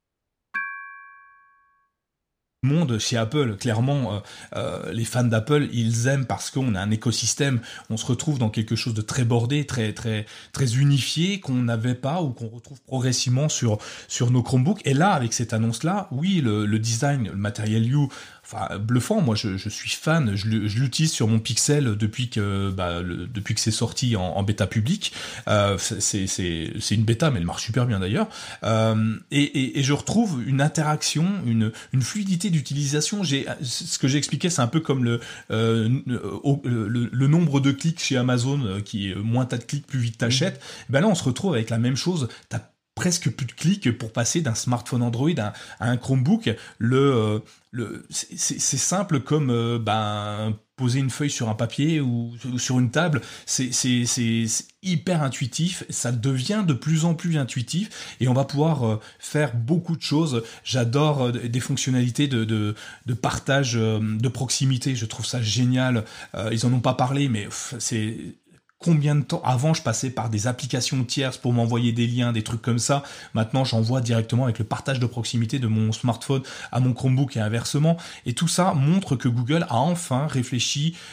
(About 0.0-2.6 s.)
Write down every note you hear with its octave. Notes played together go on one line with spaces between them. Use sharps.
C#6 G6 G#6 D7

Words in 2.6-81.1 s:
monde chez Apple. Clairement, les fans d'Apple, ils aiment parce qu'on a un écosystème. On se retrouve dans quelque chose de très bordé, très très très unifié qu'on n'avait pas ou qu'on retrouve progressivement sur sur nos Chromebooks. Et là, avec cette annonce-là, oui, le, le design, le matériel You enfin bluffant. Moi, je, je suis fan. Je, l'utilise sur mon Pixel depuis que bah, le, depuis que c'est sorti en, en, bêta public. Euh, c'est c'est c'est une bêta, mais elle marche super bien d'ailleurs. Euh, et, et, et, je retrouve une interaction, une une fluidité d'utilisation. J'ai ce que j'ai expliqué, c'est un peu comme le, euh, le, le nombre de clics chez Amazon euh, qui est moins t'as de clics, plus vite t'achètes. Mmh. Ben là, on se retrouve avec la même chose. T'as presque plus de clics pour passer d'un smartphone Android à, un Chromebook. Le, euh, le, c'est simple comme euh, ben, poser une feuille sur un papier ou, sur une table. C'est hyper intuitif. Ça devient de plus en plus intuitif et on va pouvoir euh, faire beaucoup de choses. J'adore des fonctionnalités de, de, de partage de proximité. Je trouve ça génial. ils en ont pas parlé, mais c'est combien de temps avant je passais par des applications tierces pour m'envoyer des liens, des trucs comme ça. Maintenant, j'envoie directement avec le partage de proximité de mon smartphone à mon Chromebook et inversement. Et tout ça montre que Google a enfin réfléchi